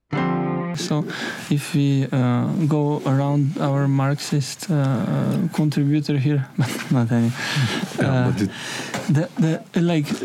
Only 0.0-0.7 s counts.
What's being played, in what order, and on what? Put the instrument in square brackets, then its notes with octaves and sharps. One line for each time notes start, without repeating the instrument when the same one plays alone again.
[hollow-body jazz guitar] D3 G3 C4 [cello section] F3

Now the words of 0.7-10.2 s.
So if we uh, go around our Marxist uh, uh, contributor here, not any. yeah, Uh, but it, the the like